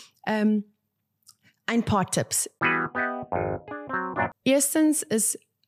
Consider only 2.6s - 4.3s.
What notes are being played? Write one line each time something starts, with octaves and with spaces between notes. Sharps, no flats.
E3 G3 B3 F#4 G#4 B4
B3 G4 D#5 E5 F#5
G#1 F2
D4 G#4
F#3 C4
F#2 A#2 F#3 D4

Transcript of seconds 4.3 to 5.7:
Erstens ist